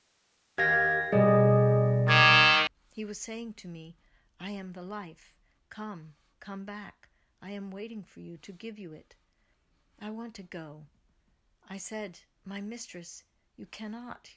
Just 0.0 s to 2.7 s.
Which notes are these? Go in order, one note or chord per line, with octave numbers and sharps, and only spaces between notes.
G4 A#4 F5 G#6 A#6
B2 G3 G#4 D5 D#5
D#3 D6 G#6 A6